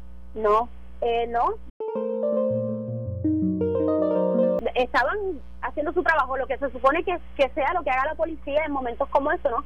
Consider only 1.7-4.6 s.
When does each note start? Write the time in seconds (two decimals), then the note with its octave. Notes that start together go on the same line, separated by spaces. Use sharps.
1.80 A4
1.88 A#4
1.95 A3 C5
2.09 A3 C5
2.23 D5
2.32 A3 C5
2.50 A#2
2.68 A3
2.88 A#2
3.06 F#2
3.24 D#4
3.42 F#3
3.60 F#2 A#4
3.75 D#4 C5
3.88 D#5
3.98 F#3 D5
4.11 A#4
4.15 F#3 C5
4.34 A#3 C5
4.43 D5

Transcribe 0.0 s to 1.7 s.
No, eh, no,